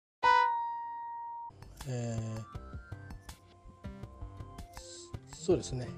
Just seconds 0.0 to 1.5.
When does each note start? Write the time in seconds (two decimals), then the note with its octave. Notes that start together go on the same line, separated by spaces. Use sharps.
0.23 B4 A#5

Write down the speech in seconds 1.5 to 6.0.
えー、そうですね。